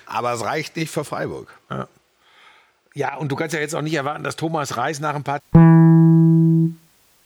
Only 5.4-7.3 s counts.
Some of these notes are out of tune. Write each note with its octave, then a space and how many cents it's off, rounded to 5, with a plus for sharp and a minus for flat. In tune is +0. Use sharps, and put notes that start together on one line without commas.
E3 -15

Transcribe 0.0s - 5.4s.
aber es reicht nicht für Freiburg. Ja, und du kannst ja jetzt auch nicht erwarten, dass Thomas Reis nach ein paar